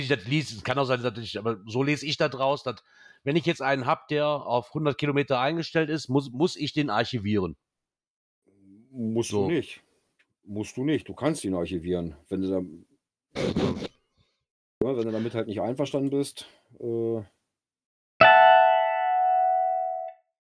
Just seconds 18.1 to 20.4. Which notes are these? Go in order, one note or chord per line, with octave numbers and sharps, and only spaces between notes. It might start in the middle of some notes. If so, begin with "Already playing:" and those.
E5 F#5 A5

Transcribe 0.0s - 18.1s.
ich das lese, es kann auch sein, dass ich, aber so lese ich da draus, dass wenn ich jetzt einen habe, der auf 100 Kilometer eingestellt ist, muss, muss ich den archivieren. Musst so. du nicht. Musst du nicht. Du kannst ihn archivieren. Wenn du, da, ja, wenn du damit halt nicht einverstanden bist, äh,